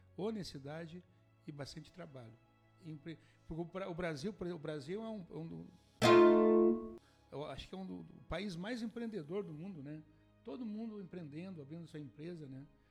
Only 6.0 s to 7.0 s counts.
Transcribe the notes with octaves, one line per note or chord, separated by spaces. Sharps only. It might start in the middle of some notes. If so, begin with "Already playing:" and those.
A3 D#4 F4